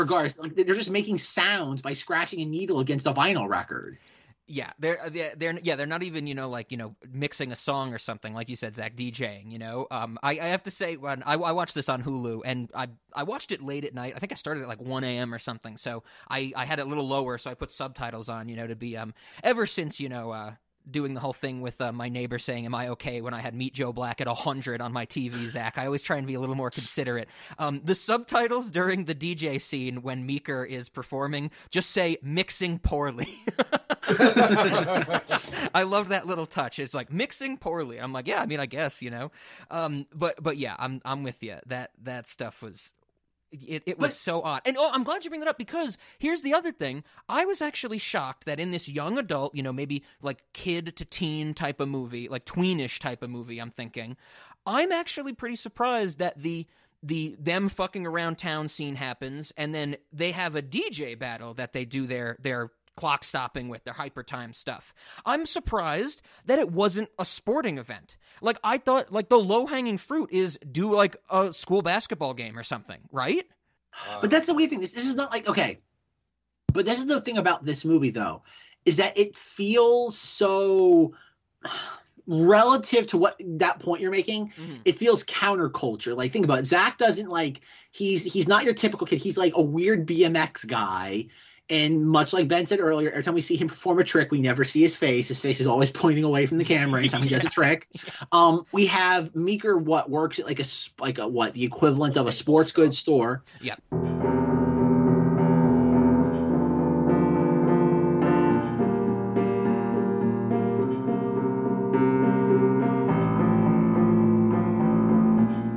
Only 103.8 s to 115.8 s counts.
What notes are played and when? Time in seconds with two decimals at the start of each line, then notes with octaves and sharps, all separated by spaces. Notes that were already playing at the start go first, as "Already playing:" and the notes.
103.92 E1
104.20 E2 C3
104.49 E1
104.77 E2 C3
105.07 E1
105.35 E2 C3
105.64 E1
105.92 E2 C3
106.20 E2
106.49 D3 F3
106.79 E2
107.07 D3 F3
107.35 E2
107.63 D3 F3
107.92 E2
108.22 D3 F3
108.49 A#2
108.79 G3 A#3
109.08 A#2
109.36 G3 A#3
109.65 A#2
109.93 G3 A#3
110.21 A#2
110.51 G3 A#3
110.79 C3
111.07 G3 A#3
111.36 C3
111.65 G3 A#3
111.93 C3
112.22 G3 A#3
112.50 C3
112.80 G3 A#3
113.08 A1
113.36 A2 F3
113.66 A1
113.94 A2 F3
114.23 A1
114.51 A2 F3
114.80 A1
115.09 A2 F3
115.38 A#2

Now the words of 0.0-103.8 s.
regard. Like they're just making sounds by scratching a needle against a vinyl record. Yeah, they're they're, they're yeah they're not even you know like you know mixing a song or something like you said Zach DJing you know um I, I have to say when I, I watched this on Hulu and I I watched it late at night I think I started at like one a.m. or something so I I had it a little lower so I put subtitles on you know to be um ever since you know uh doing the whole thing with uh, my neighbor saying am I okay when I had Meet Joe Black at hundred on my TV Zach I always try and be a little more considerate um the subtitles during the DJ scene when Meeker is performing just say mixing poorly. I love that little touch. It's like mixing poorly. I'm like, yeah, I mean, I guess you know, um, but but yeah, I'm I'm with you. That that stuff was. It, it was But- so odd. And oh, I'm glad you bring that up because here's the other thing. I was actually shocked that in this young adult, you know, maybe like kid to teen type of movie, like tweenish type of movie, I'm thinking, I'm actually pretty surprised that the the them fucking around town scene happens and then they have a DJ battle that they do their their clock stopping with, their hyper time stuff. I'm surprised that it wasn't a sporting event. Like I thought, like the low hanging fruit is do like a school basketball game or something, right? But that's the weird thing. This, this is not like okay. But this is the thing about this movie though, is that it feels so relative to what that point you're making. Mhm. It feels counterculture. Like think about it. Zach doesn't like he's he's not your typical kid. He's like a weird BMX guy. And much like Ben said earlier, every time we see him perform a trick, we never see his face. His face is always pointing away from the camera anytime he does a trick. Um, we have Meeker, what works at like a like a what the equivalent of a sports goods store Yeah.